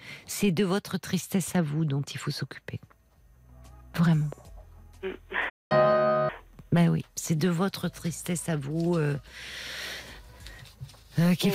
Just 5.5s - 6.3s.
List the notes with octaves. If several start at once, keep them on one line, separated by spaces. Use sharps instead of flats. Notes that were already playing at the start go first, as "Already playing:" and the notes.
D2 D#5